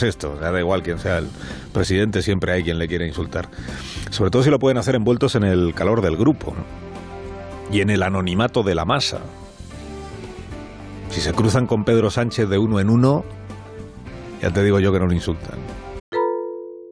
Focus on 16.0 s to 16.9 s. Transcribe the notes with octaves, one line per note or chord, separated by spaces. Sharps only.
F4 A4 B4 A#5 B5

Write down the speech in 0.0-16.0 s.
esto, da igual quién sea el presidente, siempre hay quien le quiere insultar. Sobre todo si lo pueden hacer envueltos en el calor del grupo y en el anonimato de la masa. Si se cruzan con Pedro Sánchez de uno en uno, ya te digo yo que no lo insultan,